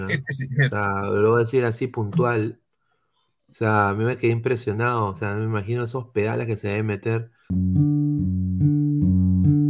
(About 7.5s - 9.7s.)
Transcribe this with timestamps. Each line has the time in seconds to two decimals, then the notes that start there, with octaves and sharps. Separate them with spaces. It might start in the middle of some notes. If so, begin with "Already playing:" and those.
Already playing: F#2
7.76 D3
8.18 F#2
8.61 D3
9.02 F#2
9.44 D3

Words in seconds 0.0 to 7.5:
¿ah? Este O sea, lo voy a decir así puntual. O sea, a mí me quedé impresionado. O sea, me imagino esos pedales que se deben meter.